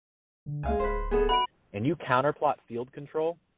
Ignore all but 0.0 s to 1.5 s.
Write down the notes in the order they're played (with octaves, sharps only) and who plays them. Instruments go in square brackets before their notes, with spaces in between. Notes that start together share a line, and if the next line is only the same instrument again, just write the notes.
[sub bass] D3
[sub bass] C#2 [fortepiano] G#3 F5 G#5
[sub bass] D1 [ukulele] B4 C5
[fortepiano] B3 [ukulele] G#4 A4
[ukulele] F#4 [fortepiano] F#5 [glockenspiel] B5 D7